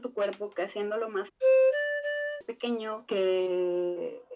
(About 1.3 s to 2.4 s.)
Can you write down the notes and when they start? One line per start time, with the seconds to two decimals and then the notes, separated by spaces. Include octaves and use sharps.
1.41 C5
1.71 D5
2.02 D5